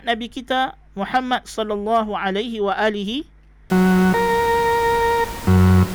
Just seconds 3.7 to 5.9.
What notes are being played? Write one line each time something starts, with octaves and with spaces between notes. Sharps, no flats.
F#3
A#4
F#2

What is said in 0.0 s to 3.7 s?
Nabi kita Muhammad sallallahu alaihi wa alihi